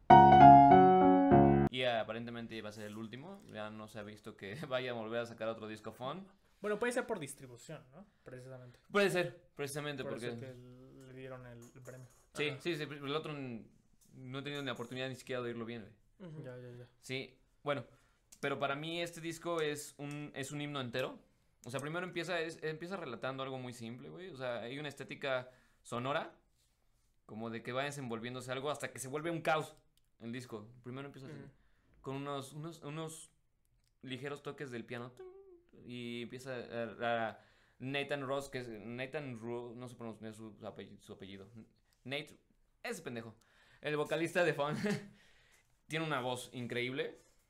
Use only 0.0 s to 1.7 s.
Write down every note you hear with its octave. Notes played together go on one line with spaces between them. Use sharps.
C#2 F#5 A#5
F#5
C#3 F5 G#5
F#3 F#5
C#4
C#2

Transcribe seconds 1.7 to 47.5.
Y eh, aparentemente va a ser el último, ya no se ha visto que vaya a volver a sacar otro disco fun. Bueno, puede ser por distribución, ¿no? Precisamente. Puede ser, precisamente Por porque... eso que le dieron el, premio. Sí, Ajá. sí, sí, el otro no he tenido ni la oportunidad ni siquiera de oírlo bien, güey. Ya, ya, ya. Sí, bueno, pero para mí este disco es un, es un himno entero. O sea, primero empieza, es- empieza relatando algo muy simple, güey. O sea, hay una estética sonora, como de que va desenvolviéndose algo hasta que se vuelve un caos el disco. Primero empieza así, con unos, unos, unos ligeros toques del piano. Y empieza a, a- Nathan Ross, que es Nathan Ross, no sé pronunciar su, su apellido. Nate, ese pendejo. El vocalista de Fun tiene una voz increíble.